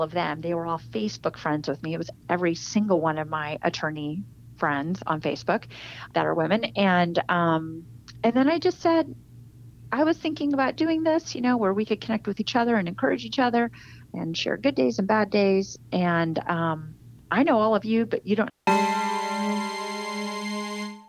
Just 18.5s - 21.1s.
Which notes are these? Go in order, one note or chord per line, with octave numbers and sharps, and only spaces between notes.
G3 G#3 A5 C6 C7